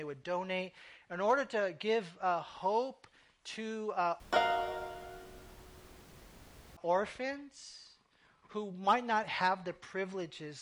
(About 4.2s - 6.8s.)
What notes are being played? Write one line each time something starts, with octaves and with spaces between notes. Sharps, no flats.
F#4 A#4 D#5 F5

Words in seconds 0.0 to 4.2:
they would donate in order to give uh, hope to uh,